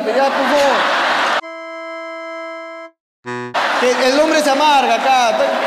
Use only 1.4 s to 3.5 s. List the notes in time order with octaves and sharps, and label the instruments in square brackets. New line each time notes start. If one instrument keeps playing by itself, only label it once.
[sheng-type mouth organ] E4 C6
[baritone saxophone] B2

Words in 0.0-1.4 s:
Ya, por favor.